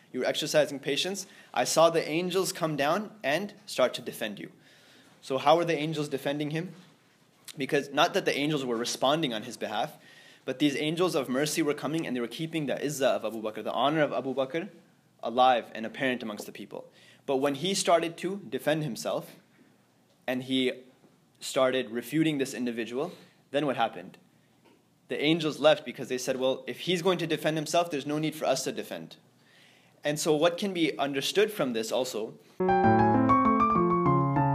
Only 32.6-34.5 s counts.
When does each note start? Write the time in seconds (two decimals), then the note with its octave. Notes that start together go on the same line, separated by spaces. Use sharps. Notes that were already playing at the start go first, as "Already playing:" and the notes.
Already playing: F#3
32.69 G5
32.84 A2 G5
32.99 G#5
33.14 C4
33.29 C#6
33.45 A3 C#6
33.60 D6
33.70 D6
33.75 F3 C#6
33.90 C#6
34.05 C#3 C6
34.36 C#3 A5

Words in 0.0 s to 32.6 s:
you were exercising patience, I saw the angels come down and start to defend you. So, how were the angels defending him? Because not that the angels were responding on his behalf, but these angels of mercy were coming and they were keeping the izzah of Abu Bakr, the honor of Abu Bakr, alive and apparent amongst the people. But when he started to defend himself and he started refuting this individual, then what happened? The angels left because they said, well, if he's going to defend himself, there's no need for us to defend. And so, what can be understood from this also